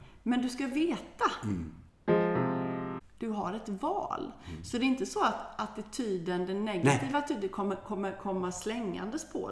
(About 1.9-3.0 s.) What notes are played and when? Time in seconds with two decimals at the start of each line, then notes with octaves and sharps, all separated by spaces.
2.08 F3 G#3
2.35 C3